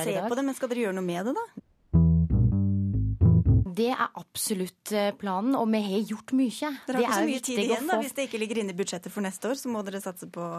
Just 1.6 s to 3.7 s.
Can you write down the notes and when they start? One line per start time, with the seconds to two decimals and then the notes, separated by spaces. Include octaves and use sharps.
1.94 E2 E3
2.30 B1 G2 A#2
2.52 G2
2.94 G#1
3.21 F2 A2 D3 E3
3.45 C2 F#2 A2 C3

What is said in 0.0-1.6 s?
Jeg skal se på det, Men skal dere gjøre noe med det, da?